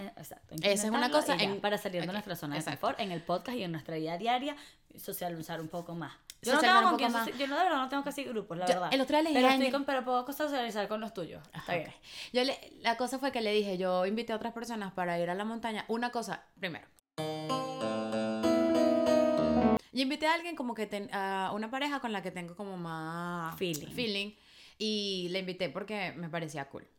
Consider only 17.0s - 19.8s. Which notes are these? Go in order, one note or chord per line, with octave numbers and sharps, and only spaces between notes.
D#3
C4
A2
A2
B3 E4
E4
B3 D#4
B3 D#4
D#2
B3
A3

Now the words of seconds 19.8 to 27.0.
yo invité a alguien como que ten- a una pareja con la que tengo como más Feeling. feeling y le invité porque me parecía cool.